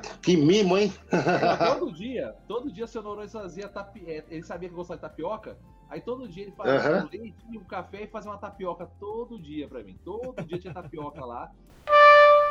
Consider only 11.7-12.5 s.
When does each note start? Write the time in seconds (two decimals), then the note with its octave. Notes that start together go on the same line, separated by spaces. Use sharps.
11.90 D5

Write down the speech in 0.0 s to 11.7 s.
Que mimo, hein? todo dia, todo dia seu Noronha fazia tapioca. Ele sabia que eu gostava de tapioca. Aí todo dia ele fazia uhum. um leite, um café e fazia uma tapioca todo dia pra mim. Todo dia tinha tapioca lá.